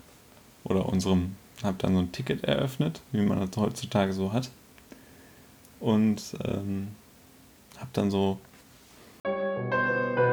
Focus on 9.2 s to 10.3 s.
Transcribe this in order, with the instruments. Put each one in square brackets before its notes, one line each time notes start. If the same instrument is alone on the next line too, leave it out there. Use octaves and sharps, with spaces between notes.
[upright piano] G3 C#5
B2
C5
B3
B2 B4